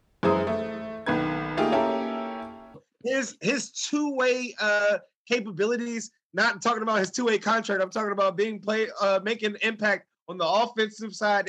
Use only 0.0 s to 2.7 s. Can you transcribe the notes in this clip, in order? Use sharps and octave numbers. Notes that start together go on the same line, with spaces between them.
F#2 E3 G#3 E4 C5 D#6
A3
B1 D#3 B4 G#6
A3 A#3 D#4 F4 G4 G#4
A#3 C#4 E4 G4 A4